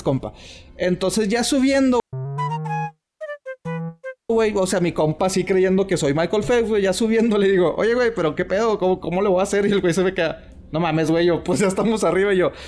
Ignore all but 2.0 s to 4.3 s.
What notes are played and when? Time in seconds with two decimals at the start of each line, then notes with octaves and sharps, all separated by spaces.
2.13 C3
2.25 C#3
2.37 D3 B5
2.50 D#3 A#5
2.65 A5
2.69 G#5
3.21 D#5
3.27 D5
3.46 C5
3.65 E3 B4
4.04 C5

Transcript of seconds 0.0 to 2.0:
compa. Entonces ya subiendo,